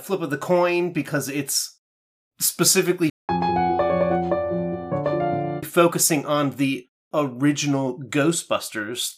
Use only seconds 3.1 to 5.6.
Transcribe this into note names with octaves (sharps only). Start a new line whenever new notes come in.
F2 G#5
G#5
F2
F#5
F3
D5
F2 C#5
D5
F3 F#5
F3 D5
F2
F2
D3 C#5
D5
F3
F5
D3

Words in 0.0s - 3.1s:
flip of the coin because it's specifically